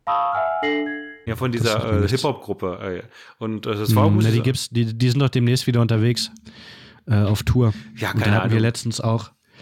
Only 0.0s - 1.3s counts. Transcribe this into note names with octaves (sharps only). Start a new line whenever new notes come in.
F5 A5 B5 C#6 D#6 E6
E5 F#5 G#5 E6 F6
D4 A4 A#6 C7 F#7
G#6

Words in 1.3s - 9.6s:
Ja, von dieser äh, Hip-Hop-Gruppe. Äh. Und äh, das war hm, na, die gibt's, die, die sind doch demnächst wieder unterwegs äh, auf Tour. Ja, keine Und da hatten Ahnung. wir letztens auch